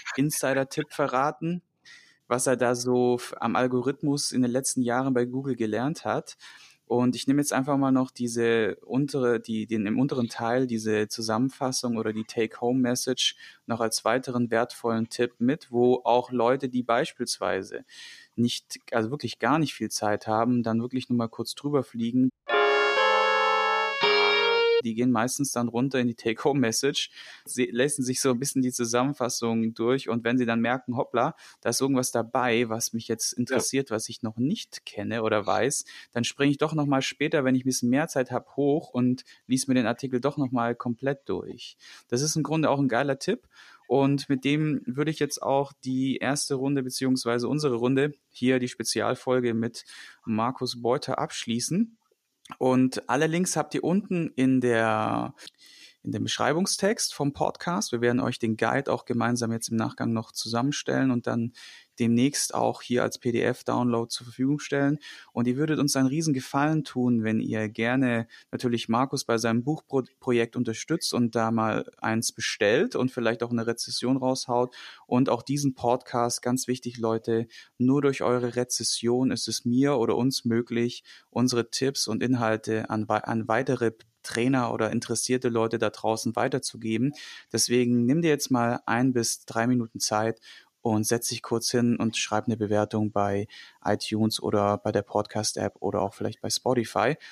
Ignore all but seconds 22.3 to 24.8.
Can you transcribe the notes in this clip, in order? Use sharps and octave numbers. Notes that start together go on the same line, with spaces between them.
A2 C#4 F4 G#4 C#5 D5
G#3 A4 C5 C6 G#6
G2 G#4 A#4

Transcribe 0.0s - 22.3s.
Insider-Tipp verraten, was er da so am Algorithmus in den letzten Jahren bei Google gelernt hat. Und ich nehme jetzt einfach mal noch diese untere, die, den im unteren Teil, diese Zusammenfassung oder die Take-Home-Message noch als weiteren wertvollen Tipp mit, wo auch Leute, die beispielsweise nicht, also wirklich gar nicht viel Zeit haben, dann wirklich nur mal kurz drüber fliegen.